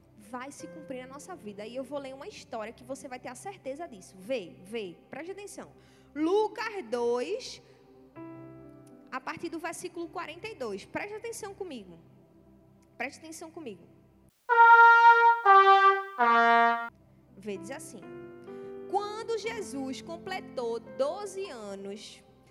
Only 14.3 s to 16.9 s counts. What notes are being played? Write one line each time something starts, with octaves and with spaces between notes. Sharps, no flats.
A#4
G4
A#3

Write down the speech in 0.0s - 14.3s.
vai se cumprir na nossa vida. E eu vou ler uma história que você vai ter a certeza disso. Vê, vê, preste atenção. Lucas 2, a partir do versículo 42. Preste atenção comigo. Preste atenção comigo.